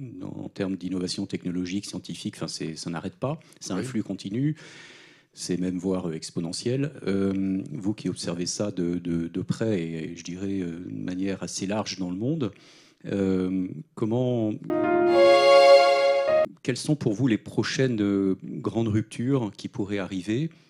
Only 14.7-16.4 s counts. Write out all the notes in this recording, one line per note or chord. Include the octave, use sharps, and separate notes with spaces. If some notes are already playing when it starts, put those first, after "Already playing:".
Already playing: D#4 F4
F4
G#4 C#5 F5
D#5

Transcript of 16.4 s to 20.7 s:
quelles sont pour vous les prochaines grandes ruptures qui pourraient arriver?